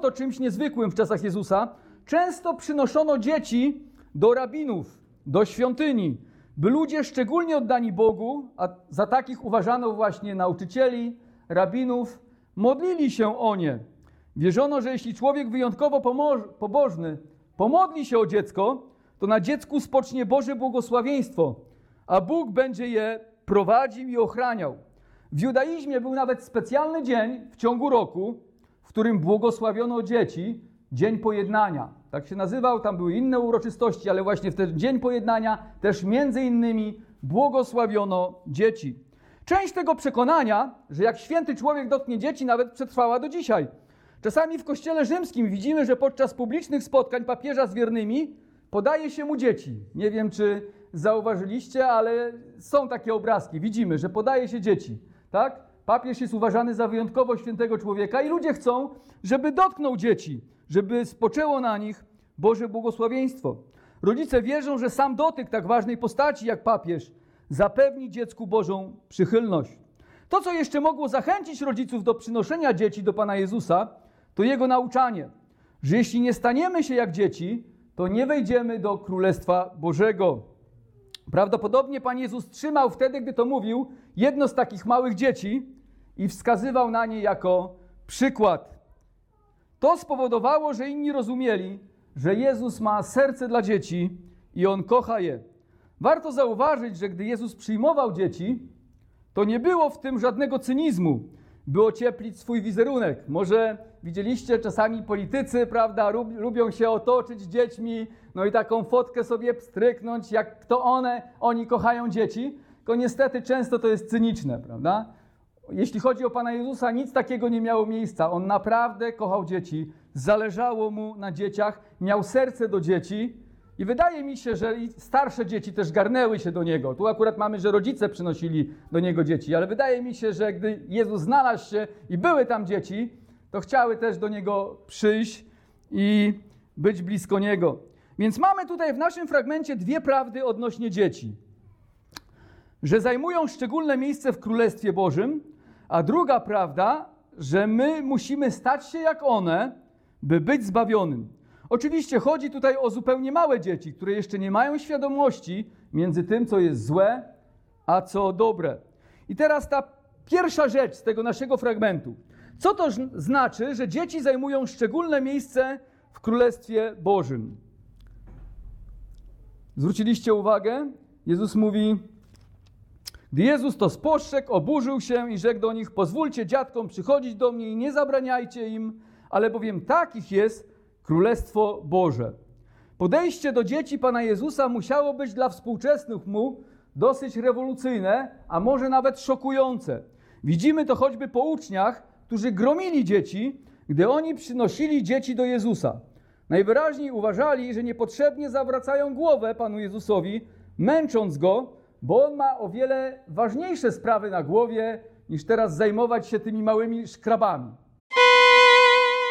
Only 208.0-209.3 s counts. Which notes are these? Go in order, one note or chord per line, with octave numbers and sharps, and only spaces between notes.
B4 C6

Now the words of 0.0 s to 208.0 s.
to czymś niezwykłym w czasach Jezusa. Często przynoszono dzieci do rabinów, do świątyni, by ludzie szczególnie oddani Bogu, a za takich uważano właśnie nauczycieli, rabinów, modlili się o nie. Wierzono, że jeśli człowiek wyjątkowo pobożny pomodli się o dziecko, to na dziecku spocznie Boże błogosławieństwo, a Bóg będzie je prowadził i ochraniał. W judaizmie był nawet specjalny dzień w ciągu roku, w którym błogosławiono dzieci, Dzień Pojednania. Tak się nazywał, tam były inne uroczystości, ale właśnie w ten Dzień Pojednania też między innymi błogosławiono dzieci. Część tego przekonania, że jak święty człowiek dotknie dzieci, nawet przetrwała do dzisiaj. Czasami w kościele rzymskim widzimy, że podczas publicznych spotkań papieża z wiernymi podaje się mu dzieci. Nie wiem, czy zauważyliście, ale są takie obrazki. Widzimy, że podaje się dzieci. Tak? Papież jest uważany za wyjątkowo świętego człowieka i ludzie chcą, żeby dotknął dzieci, żeby spoczęło na nich Boże błogosławieństwo. Rodzice wierzą, że sam dotyk tak ważnej postaci jak papież zapewni dziecku Bożą przychylność. To, co jeszcze mogło zachęcić rodziców do przynoszenia dzieci do Pana Jezusa, to Jego nauczanie, że jeśli nie staniemy się jak dzieci, to nie wejdziemy do Królestwa Bożego. Prawdopodobnie Pan Jezus trzymał wtedy, gdy to mówił, jedno z takich małych dzieci i wskazywał na nie jako przykład. To spowodowało, że inni rozumieli, że Jezus ma serce dla dzieci i On kocha je. Warto zauważyć, że gdy Jezus przyjmował dzieci, to nie było w tym żadnego cynizmu, by ocieplić swój wizerunek. Może widzieliście czasami politycy, prawda, lubią się otoczyć dziećmi, no i taką fotkę sobie pstryknąć, jak to one, oni kochają dzieci. Tylko niestety często to jest cyniczne, prawda? Jeśli chodzi o Pana Jezusa, nic takiego nie miało miejsca. On naprawdę kochał dzieci, zależało mu na dzieciach, miał serce do dzieci i wydaje mi się, że starsze dzieci też garnęły się do niego. Tu akurat mamy, że rodzice przynosili do niego dzieci, ale wydaje mi się, że gdy Jezus znalazł się i były tam dzieci, to chciały też do niego przyjść i być blisko niego. Więc mamy tutaj w naszym fragmencie dwie prawdy odnośnie dzieci. Że zajmują szczególne miejsce w Królestwie Bożym, a druga prawda, że my musimy stać się jak one, by być zbawionym. Oczywiście chodzi tutaj o zupełnie małe dzieci, które jeszcze nie mają świadomości między tym, co jest złe, a co dobre. I teraz ta pierwsza rzecz z tego naszego fragmentu. Co to znaczy, że dzieci zajmują szczególne miejsce w Królestwie Bożym? Zwróciliście uwagę? Jezus mówi: Gdy Jezus to spostrzegł, oburzył się i rzekł do nich: Pozwólcie dziadkom przychodzić do mnie i nie zabraniajcie im, ale bowiem takich jest Królestwo Boże. Podejście do dzieci Pana Jezusa musiało być dla współczesnych mu dosyć rewolucyjne, a może nawet szokujące. Widzimy to choćby po uczniach, którzy gromili dzieci, gdy oni przynosili dzieci do Jezusa. Najwyraźniej uważali, że niepotrzebnie zawracają głowę Panu Jezusowi, męcząc go, bo on ma o wiele ważniejsze sprawy na głowie, niż teraz zajmować się tymi małymi szkrabami.